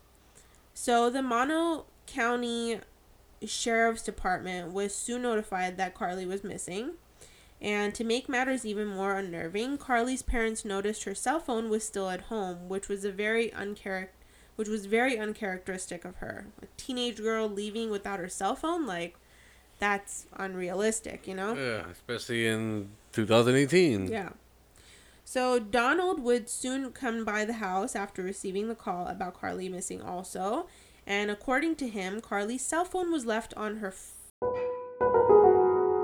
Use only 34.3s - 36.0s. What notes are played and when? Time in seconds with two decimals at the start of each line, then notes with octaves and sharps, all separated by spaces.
34.42 B4
35.01 B4
35.14 A#4
35.29 G#4
35.43 F#4